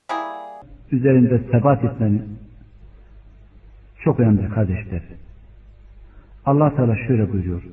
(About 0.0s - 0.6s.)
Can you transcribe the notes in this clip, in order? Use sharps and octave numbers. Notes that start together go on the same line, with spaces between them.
G3 A#3 E4 G#4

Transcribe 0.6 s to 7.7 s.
üzerinde sebat etmenin çok önemli kardeşler. Allah Teala şöyle buyuruyor.